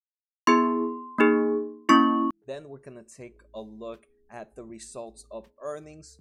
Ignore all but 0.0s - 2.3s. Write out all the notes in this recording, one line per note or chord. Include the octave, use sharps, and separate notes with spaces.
B3 E4 G#4 C6
A#3 D#4 G#4
A#3 C#4 E4 C#6